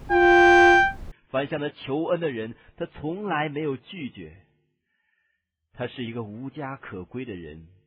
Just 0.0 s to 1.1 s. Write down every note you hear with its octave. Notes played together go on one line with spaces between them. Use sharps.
F4 G5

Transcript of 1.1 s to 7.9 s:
凡向他求恩的人，他从来没有拒绝。他是一个无家可归的人，